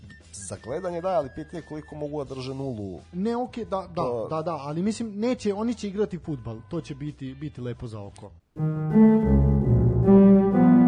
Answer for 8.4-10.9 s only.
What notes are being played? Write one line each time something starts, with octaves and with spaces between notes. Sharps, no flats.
D#3
A3
C#2
A#1 B2
G3
F3 B3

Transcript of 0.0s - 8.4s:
Za gledanje da, ali pitanje koliko mogu da drže nulu. Ne, okej, okay, da, da, to... da, da, ali mislim neće, oni će igrati fudbal. To će biti biti lepo za oko.